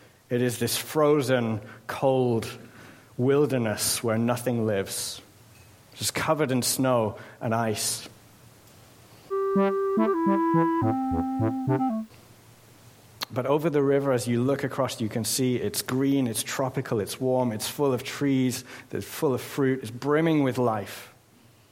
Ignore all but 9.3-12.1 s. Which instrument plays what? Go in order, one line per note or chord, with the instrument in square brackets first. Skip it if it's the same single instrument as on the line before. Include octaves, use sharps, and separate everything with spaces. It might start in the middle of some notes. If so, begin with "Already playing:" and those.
Already playing: [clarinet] G4
[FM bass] G3
[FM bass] A3 [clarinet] E4
[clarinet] G4
E4
[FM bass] G3
E3
[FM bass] A2 [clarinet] C4
[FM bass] E2
A2
[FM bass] C3 [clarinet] D4
[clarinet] C4
A3